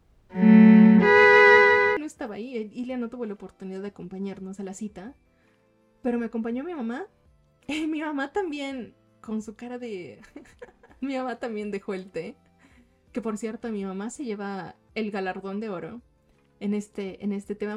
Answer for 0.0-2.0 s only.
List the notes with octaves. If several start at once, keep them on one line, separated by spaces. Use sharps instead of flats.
F#3 A3
G#4 B4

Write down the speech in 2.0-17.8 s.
no estaba ahí, Ilia no tuvo la oportunidad de acompañarnos a la cita, pero me acompañó mi mamá. Y mi mamá también, con su cara de... mi mamá también dejó el té. Que por cierto, mi mamá se lleva el galardón de oro en este, en este tema.